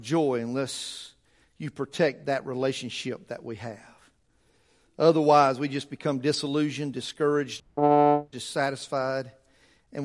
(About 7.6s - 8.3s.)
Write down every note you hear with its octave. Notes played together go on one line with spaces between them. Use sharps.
D3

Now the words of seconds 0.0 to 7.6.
joy unless you protect that relationship that we have. Otherwise, we just become disillusioned, discouraged,